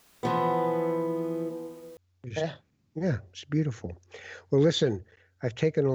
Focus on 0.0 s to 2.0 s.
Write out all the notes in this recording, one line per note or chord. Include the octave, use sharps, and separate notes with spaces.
E3 F3 B3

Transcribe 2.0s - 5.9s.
You're Yeah. Yeah, it's beautiful. Well, listen, I've taken a